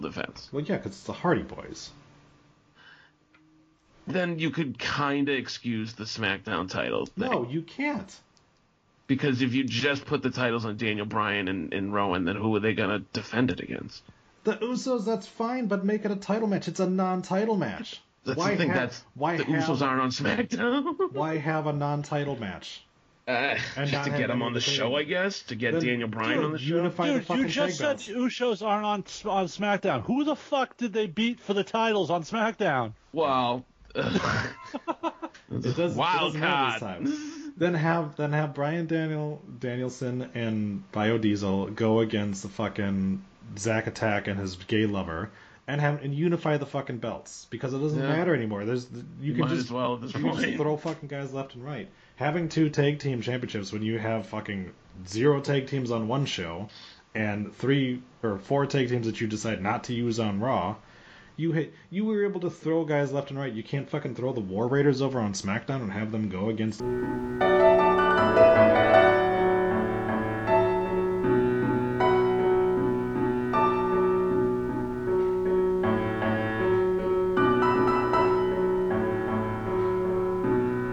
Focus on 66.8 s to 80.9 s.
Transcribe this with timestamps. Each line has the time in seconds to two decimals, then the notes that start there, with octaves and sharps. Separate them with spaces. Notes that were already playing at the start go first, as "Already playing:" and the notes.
Already playing: B2 F#3
67.03 B2
67.41 F#3 D5 F#5
67.60 E5 A5
67.79 F#3 A5 D6
67.98 D6 F#6
68.11 F#6
68.17 A2 B5 E6
68.36 B4 E5
68.55 A2 B4 E5
68.75 D5 F#5
68.89 E5
68.94 F#3 D5 F#5
69.33 F#3
69.71 A2
70.08 A2
70.47 F#3 E5 A5
70.85 F#3
71.24 B2
71.63 B2
72.00 F#3 F#5 B5
72.39 F#3
72.77 B2
73.15 B2
73.53 F#3 A5 D6
73.92 F#3
74.30 B2
74.69 B2
75.07 F#3
75.45 F#3
75.83 A2
76.22 A2
76.60 F#3
76.99 F#3
77.37 B2 D6 F#6
77.62 B5 E6
77.75 B2
77.87 B5 E6
78.13 F#3 B5 E6
78.52 F#3
78.90 A2
79.28 A2
79.66 F#3
80.05 F#3
80.44 B2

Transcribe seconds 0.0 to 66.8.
defense? Well, yeah, because it's the Hardy Boys. Then you could kind of excuse the SmackDown title thing. No, you can't. Because if you just put the titles on Daniel Bryan and, and Rowan, then who are they going to defend it against? The Usos, that's fine, but make it a title match. It's a non-title match. That's why the thing. have, that's why the have, Usos aren't on SmackDown. Why have a non-title match? Uh, And just not to have get him on the anything. show, I guess, to get Then, Daniel Bryan dude, on the show. unify the Dude, fucking you just said belts. Usos aren't on on SmackDown. Who the fuck did they beat for the titles on SmackDown? Well, It does, Wild it card. then have then have Bryan Daniel Danielson and Biodiesel go against the fucking Zack Attack and his gay lover, and have and unify the fucking belts because it doesn't Yeah. matter anymore. There's you can Might just well you can just throw fucking guys left and right. Having two tag team championships when you have fucking zero tag teams on one show and three or four tag teams that you decide not to use on Raw. You hit, you were able to throw guys left and right. You can't fucking throw the War Raiders over on SmackDown and have them go against